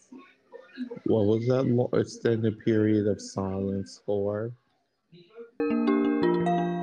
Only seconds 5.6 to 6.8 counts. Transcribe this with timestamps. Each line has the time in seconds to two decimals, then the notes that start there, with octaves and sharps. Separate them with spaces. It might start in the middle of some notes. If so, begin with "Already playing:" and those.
Already playing: D4 A#4
5.70 A#3
5.87 D4 G4
6.05 D4
6.22 F3 F4
6.34 F4
6.40 F3
6.46 F5
6.58 D4